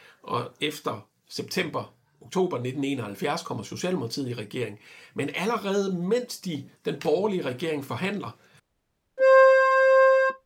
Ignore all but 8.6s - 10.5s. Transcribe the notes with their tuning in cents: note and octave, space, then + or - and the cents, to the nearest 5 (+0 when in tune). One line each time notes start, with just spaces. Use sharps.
C5 +20